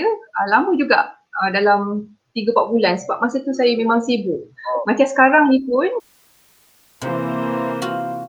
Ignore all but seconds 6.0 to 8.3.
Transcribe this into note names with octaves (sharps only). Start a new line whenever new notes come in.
C3 E3 A#3 C5
F4 F#4